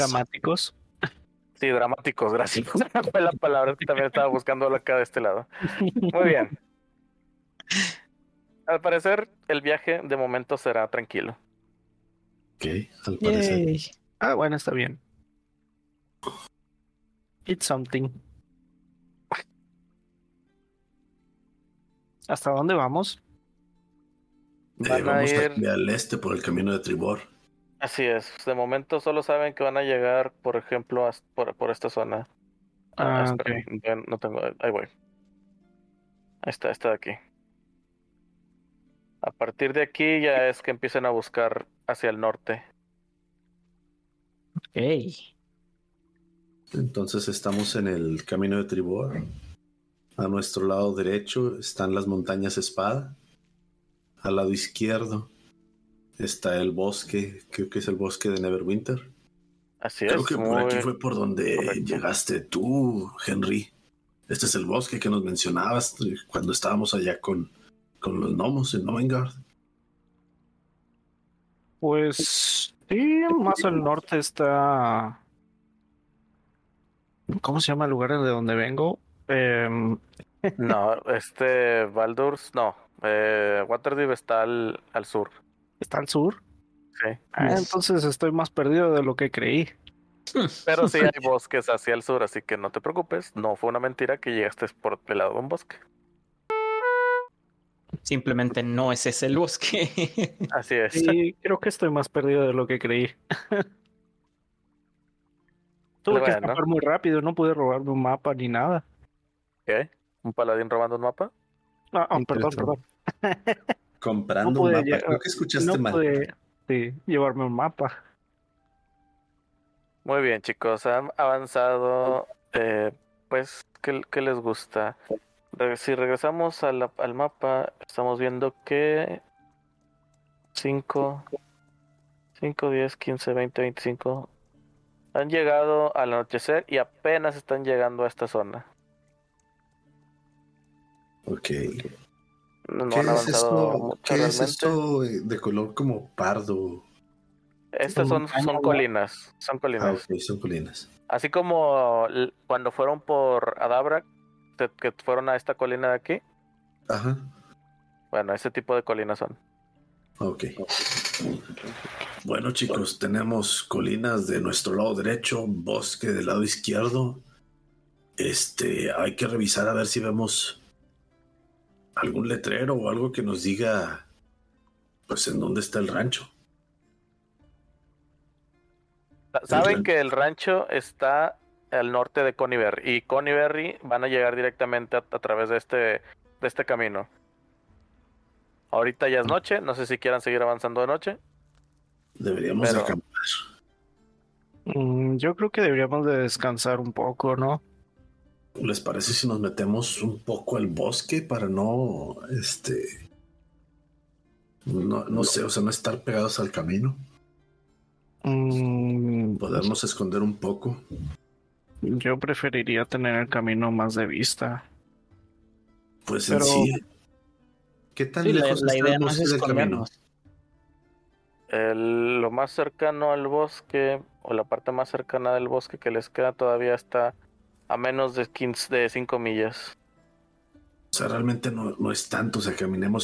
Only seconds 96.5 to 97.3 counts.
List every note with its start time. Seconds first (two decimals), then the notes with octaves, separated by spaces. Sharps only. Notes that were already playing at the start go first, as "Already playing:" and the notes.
Already playing: A4
96.82 B4